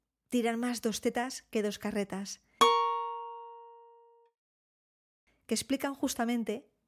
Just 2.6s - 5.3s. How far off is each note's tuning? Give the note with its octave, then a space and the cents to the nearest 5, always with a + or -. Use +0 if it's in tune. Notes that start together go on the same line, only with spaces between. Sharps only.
A#4 +0 C#6 +0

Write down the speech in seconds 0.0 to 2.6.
tirar más dos tetas que dos carretas,